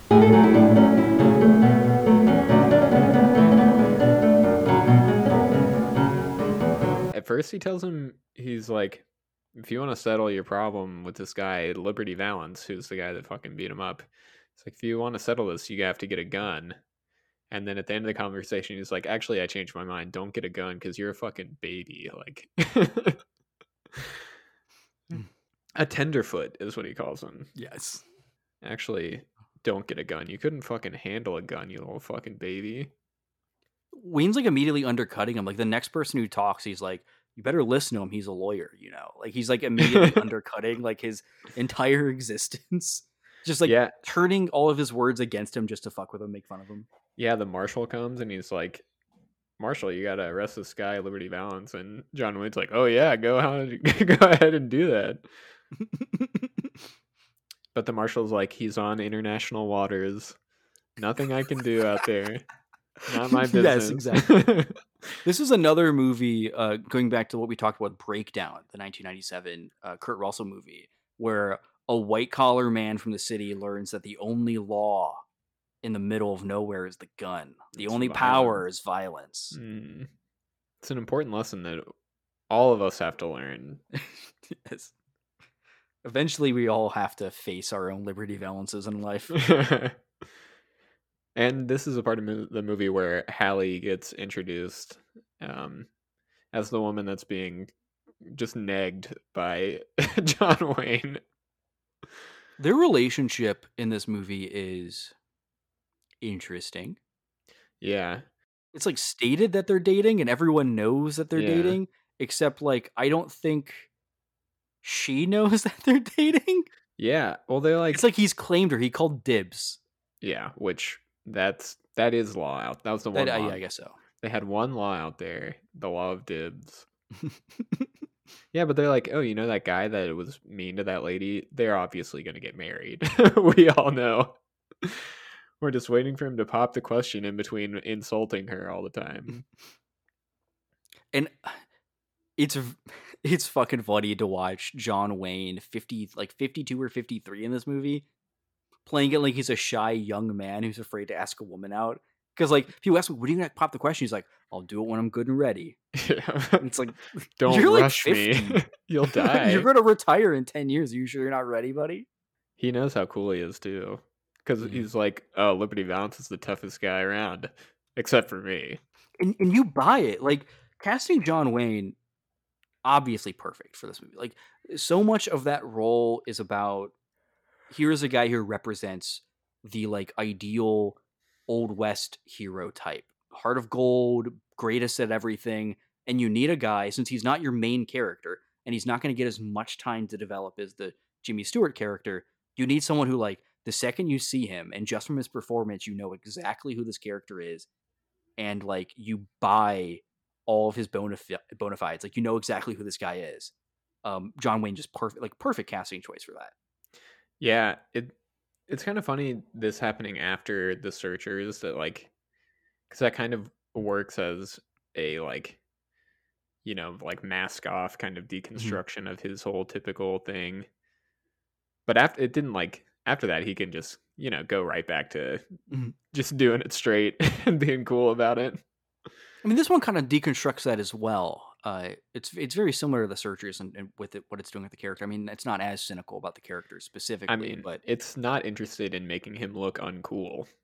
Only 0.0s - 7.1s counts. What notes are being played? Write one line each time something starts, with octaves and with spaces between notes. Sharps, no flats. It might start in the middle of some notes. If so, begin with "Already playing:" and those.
A2 G#4
A4
F#3 A3 G#4
E4
A2 D4
F#3 A3 C#4
D2 E4
C#3 F#3 A3 G#4
E2 A3
B2 A3 B3
B2
F#3 A3
E2 C#4
D3 F#3 A3
F#2 D4
C#4
C#3 G#3 B3
C#4
D2 B3
C#3 E3 A3
C#4
D2 B3
D3 G#3
B2 D4
A3
F#2
C#3 F#3
B2
G#3
C#4
F#2 B3
C#3 G#3
D2
C#3 F#3
F#2
D3 G#3
E2
D3 F#3